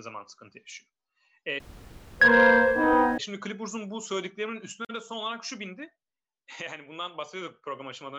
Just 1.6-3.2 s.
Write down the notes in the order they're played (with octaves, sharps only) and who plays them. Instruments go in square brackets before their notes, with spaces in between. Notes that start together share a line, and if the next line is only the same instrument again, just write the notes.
[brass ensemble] A#3 B4 C5 [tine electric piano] G#6
[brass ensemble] B3 C4 D#4